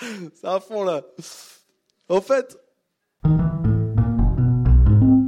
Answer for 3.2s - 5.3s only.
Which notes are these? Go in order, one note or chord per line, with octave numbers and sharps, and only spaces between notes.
D#3
E3
A2
A#2
F#1
B2
B1
G#2
C4